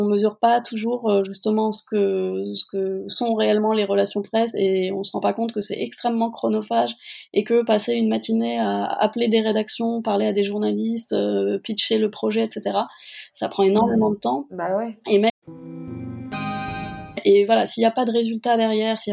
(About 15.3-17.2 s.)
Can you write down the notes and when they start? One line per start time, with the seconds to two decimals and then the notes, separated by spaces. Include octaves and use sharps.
15.47 E3 C4
15.87 F#2 A#2 F#3
16.32 D1 D#3 G#3 C#4 G5 D#6
16.68 G#1 F2